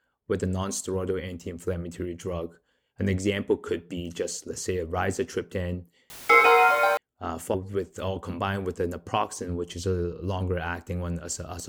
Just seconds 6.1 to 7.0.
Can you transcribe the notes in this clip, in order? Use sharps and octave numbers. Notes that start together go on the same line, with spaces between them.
G#4 A#4 C5 F5 E6 C#7
F#5 A#5 C6 F6 D#7
D5 C6
G5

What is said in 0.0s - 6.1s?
with a non-steroidal anti-inflammatory drug. An example could be just let's say a rizatriptan